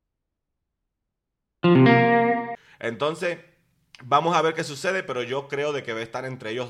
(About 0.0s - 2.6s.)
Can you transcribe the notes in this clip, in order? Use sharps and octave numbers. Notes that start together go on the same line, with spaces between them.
F3
C3
A#3